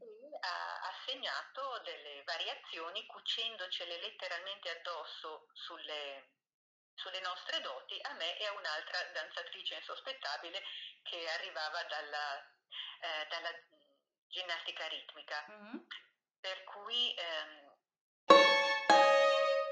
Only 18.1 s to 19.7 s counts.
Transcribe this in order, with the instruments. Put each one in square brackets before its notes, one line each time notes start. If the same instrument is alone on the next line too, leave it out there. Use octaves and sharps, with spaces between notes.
[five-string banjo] C#5 [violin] A5 C#6
[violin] C#5 D#5 [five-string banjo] G#5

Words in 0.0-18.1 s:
e ha, ha segnato delle variazioni cucendocele letteralmente addosso sulle, sulle nostre doti a me e a un'altra danzatrice insospettabile che arrivava dalla, eh, dalla ginnastica ritmica. Mm-hmm. Per cui ehm,